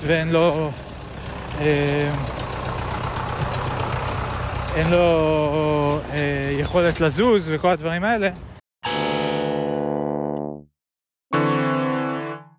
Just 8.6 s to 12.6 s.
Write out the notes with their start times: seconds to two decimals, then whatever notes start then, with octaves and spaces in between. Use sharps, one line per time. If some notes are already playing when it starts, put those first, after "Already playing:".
8.85 D2 B4 G#5 A#5
11.33 D3 E3 C4 C#6